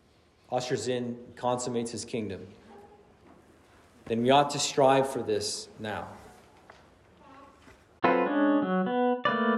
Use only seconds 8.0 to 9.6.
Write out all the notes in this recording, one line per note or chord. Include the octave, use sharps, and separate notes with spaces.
F#3 C4 F4 A4 B4
G#3 C#4 D4
F#3
B3
A3 A#3 B4 D5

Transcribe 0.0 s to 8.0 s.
ushers in, consummates his kingdom, then we ought to strive for this now.